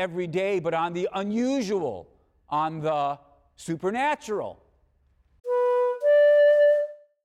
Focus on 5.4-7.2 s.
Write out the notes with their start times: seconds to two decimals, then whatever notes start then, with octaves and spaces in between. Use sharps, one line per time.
5.46 B4
6.03 D5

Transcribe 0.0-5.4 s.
everyday, but on the unusual, on the supernatural.